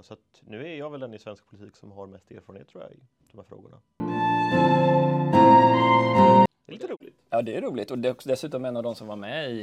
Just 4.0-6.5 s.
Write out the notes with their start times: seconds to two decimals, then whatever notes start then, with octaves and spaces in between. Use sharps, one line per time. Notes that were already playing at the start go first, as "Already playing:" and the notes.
Already playing: A#2 F3 A3 D4
4.10 A5
4.51 D3 F3 C4 E4
5.33 A#2 F3 A3 C4 E4 A#5
5.74 C6
6.15 A#2 G3 C4 A#5